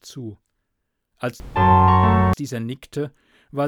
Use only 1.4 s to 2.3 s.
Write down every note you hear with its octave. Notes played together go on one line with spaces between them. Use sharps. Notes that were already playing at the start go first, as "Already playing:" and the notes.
F#2 A5 C6
A#5 C#6
A3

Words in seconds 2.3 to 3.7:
dieser nickte, war